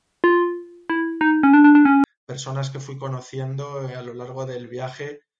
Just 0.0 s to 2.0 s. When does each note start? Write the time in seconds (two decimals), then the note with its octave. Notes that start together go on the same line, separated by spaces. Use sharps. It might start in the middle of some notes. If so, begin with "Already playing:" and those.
0.24 F4
0.90 E4
1.21 D#4
1.43 C#4
1.53 D4
1.64 D4
1.75 D4
1.85 C#4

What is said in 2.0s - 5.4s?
personas que fui conociendo eh, a lo largo del viaje,